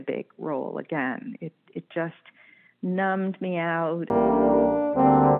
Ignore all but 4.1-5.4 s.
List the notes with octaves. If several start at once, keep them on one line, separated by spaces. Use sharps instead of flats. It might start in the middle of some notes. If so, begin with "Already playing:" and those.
Already playing: A1 A2 G3 A#3
D4
D2 D3 G3 A#3 C4